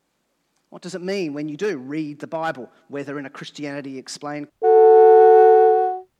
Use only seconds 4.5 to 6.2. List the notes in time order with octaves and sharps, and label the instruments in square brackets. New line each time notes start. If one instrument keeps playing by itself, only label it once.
[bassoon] F#4 [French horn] A4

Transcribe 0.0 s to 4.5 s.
What does it mean when you do read the Bible, whether in a Christianity Explained